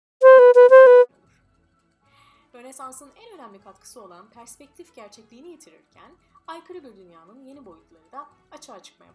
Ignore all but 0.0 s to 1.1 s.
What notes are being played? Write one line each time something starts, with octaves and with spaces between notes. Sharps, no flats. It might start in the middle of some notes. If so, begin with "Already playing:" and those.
C5
B4
B4
C5
B4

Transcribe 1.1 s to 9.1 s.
olur. Rönesans'ın en önemli katkısı olan perspektif gerçekliğini yitirirken aykırı bir dünyanın yeni boyutları da açığa çıkmaya